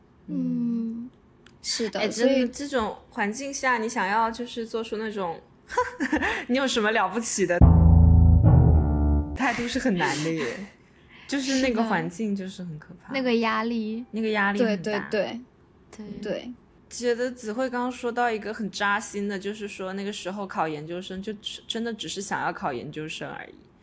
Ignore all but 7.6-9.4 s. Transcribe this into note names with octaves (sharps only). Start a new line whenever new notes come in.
A1 E2 D3
E1 D#2 G#2
D2